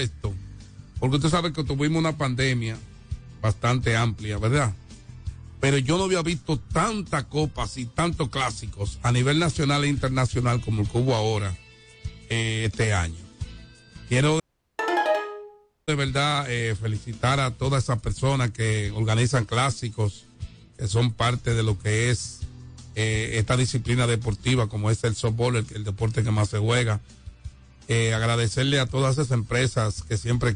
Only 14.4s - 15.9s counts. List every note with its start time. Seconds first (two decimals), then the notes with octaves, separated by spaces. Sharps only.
14.79 A4
14.88 F4
14.97 G#5
15.06 D#5
15.15 G#4